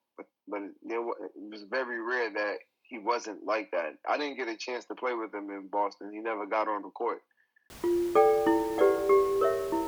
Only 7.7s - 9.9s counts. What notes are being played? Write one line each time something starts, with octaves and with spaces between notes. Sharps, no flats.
F4
A4 D5 G5
E4
G4 B4 D5 F#5
G4
A#4 C#5 E5
E4